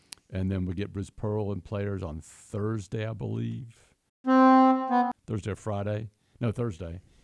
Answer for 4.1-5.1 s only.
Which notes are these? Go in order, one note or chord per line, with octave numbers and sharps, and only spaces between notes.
C4
B3